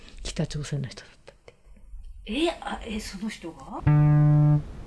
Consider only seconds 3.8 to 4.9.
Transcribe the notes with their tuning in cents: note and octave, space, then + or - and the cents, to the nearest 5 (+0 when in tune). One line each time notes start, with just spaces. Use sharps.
D3 +25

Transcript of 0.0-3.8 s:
北朝鮮の人だったって。え、あ、え、その人が？